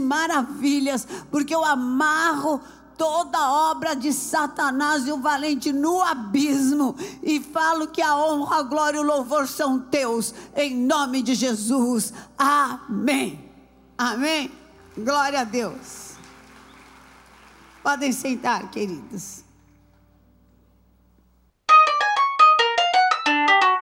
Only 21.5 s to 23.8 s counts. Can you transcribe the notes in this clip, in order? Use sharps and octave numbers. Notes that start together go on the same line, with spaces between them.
D#5
D5
G#5
C#6
D#5
A#4
F5
F#5
E6
D4
G4
F#4